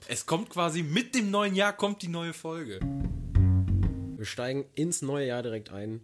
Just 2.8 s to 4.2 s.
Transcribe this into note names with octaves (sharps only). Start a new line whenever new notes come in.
C#3
D#1 E2
F#2
F#1
D#3 C4